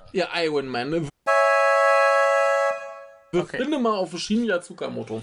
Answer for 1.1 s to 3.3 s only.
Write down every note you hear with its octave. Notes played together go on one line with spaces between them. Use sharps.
C#5 E5 G#5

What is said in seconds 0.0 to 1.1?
Ja, Iron Man. Ne?